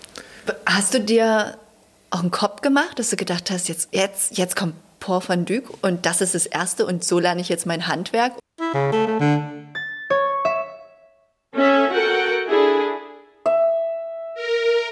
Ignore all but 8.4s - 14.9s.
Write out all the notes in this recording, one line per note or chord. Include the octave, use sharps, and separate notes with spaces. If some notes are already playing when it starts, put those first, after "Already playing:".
E4
C#3
A3
A3
D3
A6
C#5
E5
C#4 A4 E5
F#4 A4 A#4 F#5 G5
D4 E4 G#4 A4
E5
A#4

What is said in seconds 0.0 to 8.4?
Hast du dir auch einen Kopf gemacht, dass du gedacht hast, jetzt, jetzt, jetzt kommt Paul van Dyk und das ist das Erste und so lerne ich jetzt mein Handwerk?